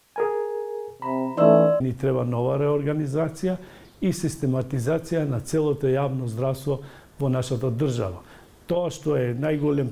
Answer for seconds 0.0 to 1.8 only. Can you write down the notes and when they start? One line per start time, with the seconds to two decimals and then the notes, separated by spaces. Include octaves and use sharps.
0.16 G#4 A#4 G#5
1.02 C3 A#5 B5
1.37 E3 A3 C#4 D#4 D5 C6 E6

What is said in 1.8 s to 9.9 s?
ни треба нова реорганизација и систематизација на целото јавно здравство во нашата држава. Тоа што е најголем